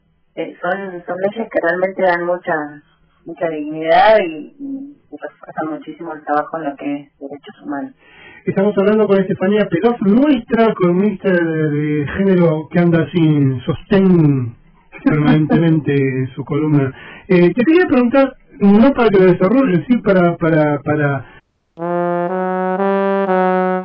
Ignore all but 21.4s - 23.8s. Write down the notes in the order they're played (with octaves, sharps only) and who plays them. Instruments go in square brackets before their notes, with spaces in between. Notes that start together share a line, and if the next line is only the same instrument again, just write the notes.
[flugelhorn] F3
F#3
G3
F#3